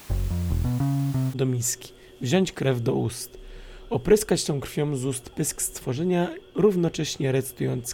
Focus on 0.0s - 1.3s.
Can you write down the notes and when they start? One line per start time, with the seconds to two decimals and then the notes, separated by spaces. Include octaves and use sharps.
0.10 F#1
0.30 F2
0.50 E1
0.64 B2
0.80 C#3
1.14 C3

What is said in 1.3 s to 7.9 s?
do miski. Wziąć krew do ust. Opryskać tą krwią z ust pysk stworzenia, równocześnie recytując